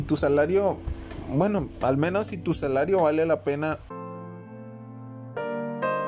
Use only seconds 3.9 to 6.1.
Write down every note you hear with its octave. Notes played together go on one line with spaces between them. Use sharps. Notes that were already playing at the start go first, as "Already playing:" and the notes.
Already playing: A2 F3 C4 A4 C5
A#2 A3 C4
D3 G3 A#3 A#4 D5
C5 D#5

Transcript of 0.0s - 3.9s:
tu salario, bueno, al menos si tu salario vale la pena,